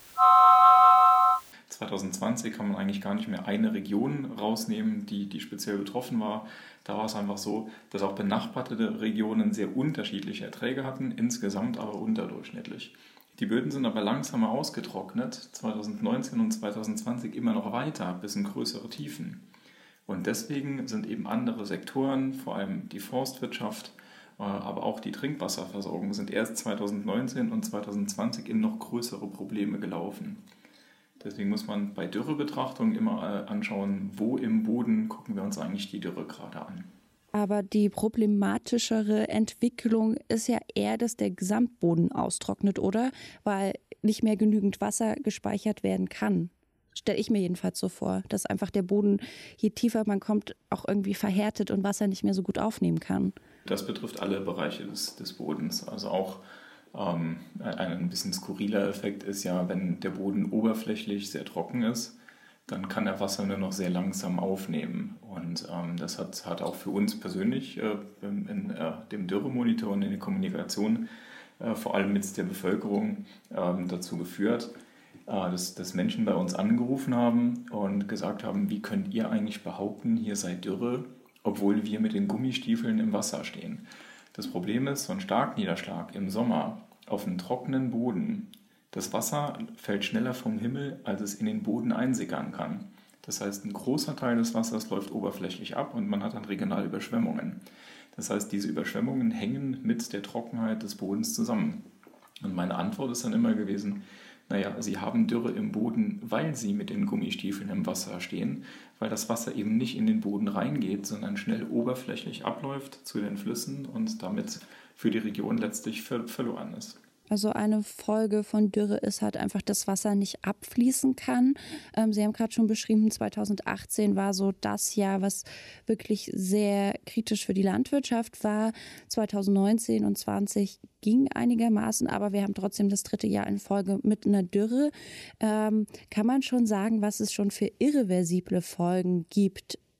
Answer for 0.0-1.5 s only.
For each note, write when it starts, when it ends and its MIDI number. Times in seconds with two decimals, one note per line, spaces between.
0.17 1.33 78
0.17 1.33 84
0.17 1.33 87
0.17 1.33 88